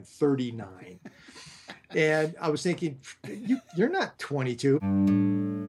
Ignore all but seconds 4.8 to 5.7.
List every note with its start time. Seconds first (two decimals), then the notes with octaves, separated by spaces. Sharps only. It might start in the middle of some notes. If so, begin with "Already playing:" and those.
Already playing: G2
5.07 A2